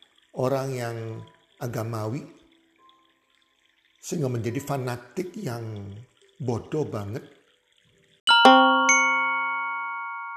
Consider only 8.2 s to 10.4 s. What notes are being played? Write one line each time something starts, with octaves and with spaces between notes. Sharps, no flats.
A#5 F6 F#7
C4 C#6
C#7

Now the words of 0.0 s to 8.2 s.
orang yang agamawi sehingga menjadi fanatik yang bodoh banget.